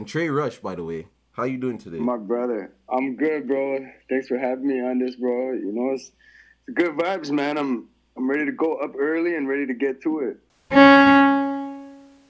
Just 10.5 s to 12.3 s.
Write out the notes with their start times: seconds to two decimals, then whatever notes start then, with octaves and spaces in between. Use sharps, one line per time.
10.73 C#4